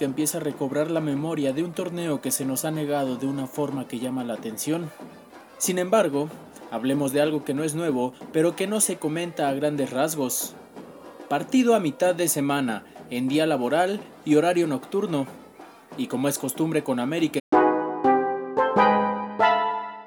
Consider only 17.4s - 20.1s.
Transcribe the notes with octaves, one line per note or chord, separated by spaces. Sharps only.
D#4 F#4 G#4 B4
C4 G4
A4 C5
G#3 G#4 B4 D#5 G5 B5
A4 E5 F5 A5 B5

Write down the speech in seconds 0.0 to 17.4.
empieza a recobrar la memoria de un torneo que se nos ha negado de una forma que llama la atención. Sin embargo, Hablemos de algo que no es nuevo, pero que no se comenta a grandes rasgos. Partido a mitad de semana, en día laboral y horario nocturno. Y como es costumbre con América